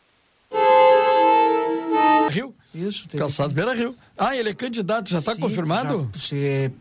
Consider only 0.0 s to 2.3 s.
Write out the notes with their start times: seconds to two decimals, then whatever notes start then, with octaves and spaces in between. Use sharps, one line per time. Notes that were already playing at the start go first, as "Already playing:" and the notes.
0.54 G#4 A4 C5
1.18 E4 A#4
1.91 D#4 A4 D#5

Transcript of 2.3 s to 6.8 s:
Rio. Isso, teve Calçados Beira Rio. Ah, ele é candidato, já está confirmado? já- se,